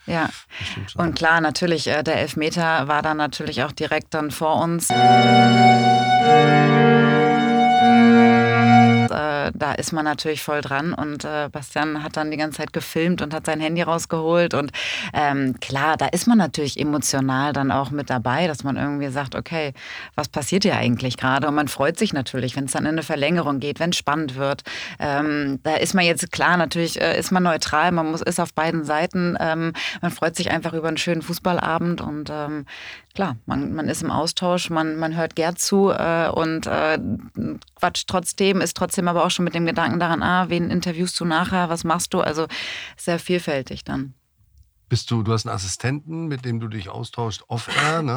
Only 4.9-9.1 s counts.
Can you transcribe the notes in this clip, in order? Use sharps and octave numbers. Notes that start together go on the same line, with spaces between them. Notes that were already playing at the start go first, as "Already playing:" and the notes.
Already playing: B2 G3 A#3 F#5
D3 G3 A#3 F#5
F#5
A#2 A#3
F#5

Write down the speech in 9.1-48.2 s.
Äh, da ist man natürlich voll dran. Und äh, Bastian hat dann die ganze Zeit gefilmt und hat sein Handy rausgeholt. Und ähm, klar, da ist man natürlich emotional dann auch mit dabei, dass man irgendwie sagt, okay, was passiert hier eigentlich gerade? Und man freut sich natürlich, wenn es dann in eine Verlängerung geht, wenn es spannend wird. Ähm, da ist man jetzt klar, natürlich äh, ist man neutral, man muss, ist auf beiden Seiten. Ähm, man freut sich einfach über einen schönen Fußballabend und ähm, klar, man, man ist im Austausch, man, man hört gern zu äh, und äh, quatscht trotzdem, ist trotzdem aber auch schon mit dem Gedanken daran, ah, wen interviewst du nachher, was machst du? Also sehr vielfältig dann. Bist du, du hast einen Assistenten, mit dem du dich austauscht, off-air, ne?